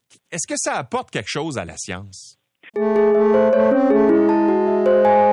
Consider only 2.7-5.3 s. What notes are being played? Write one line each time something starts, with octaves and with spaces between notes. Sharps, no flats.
A3 G#4
G#4
A3 E5
C5
A3 C#5
C4 C#4
A3 G#4
G#3 E4
A5
F#4
E5
C5
G#5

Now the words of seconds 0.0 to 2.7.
est-ce que ça apporte quelque chose à la science?